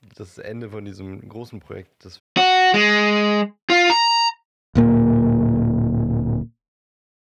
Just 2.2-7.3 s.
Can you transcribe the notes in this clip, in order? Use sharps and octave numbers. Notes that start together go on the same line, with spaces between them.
F#4
G#3
F4
A#5
D1 A#2 A#3